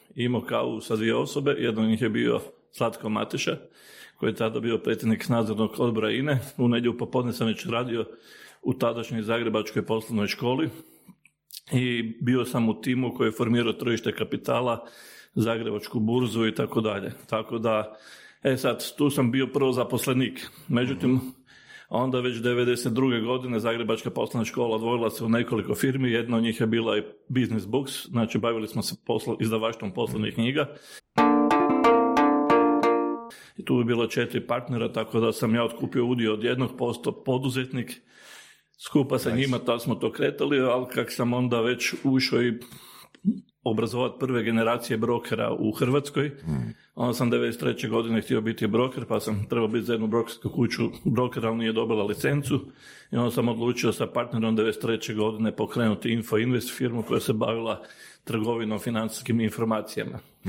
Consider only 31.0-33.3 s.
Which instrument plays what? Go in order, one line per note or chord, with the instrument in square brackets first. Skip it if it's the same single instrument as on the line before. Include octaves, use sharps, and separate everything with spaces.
[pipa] D3 [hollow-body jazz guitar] A#3 D4
[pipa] D3 [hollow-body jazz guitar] E4
[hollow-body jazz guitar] F4
C4 E4
[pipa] A#3
D3
[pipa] A#3 [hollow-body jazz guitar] D4 F4
[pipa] A#3 [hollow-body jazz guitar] D4 F4